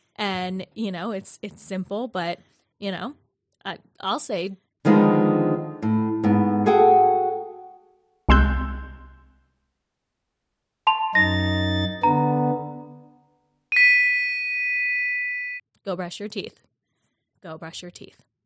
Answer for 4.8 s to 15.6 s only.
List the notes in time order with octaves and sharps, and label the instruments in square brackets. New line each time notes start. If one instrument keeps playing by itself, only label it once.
[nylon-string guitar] D3 D#3 F3 G#3 B3 D#4
A2
G#2 B3
F#4 G#4 A4 F#5 G5
[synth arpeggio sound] C2 G#3 C6 E6 F#6 G6
[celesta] A5 C6 F7
[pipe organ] F#2 D#4 A6 [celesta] A#6
[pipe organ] D3 B3 [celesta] A#5
[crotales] B6 D#7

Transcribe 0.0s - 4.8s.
and you know it's it's simple, but you know I, I'll say,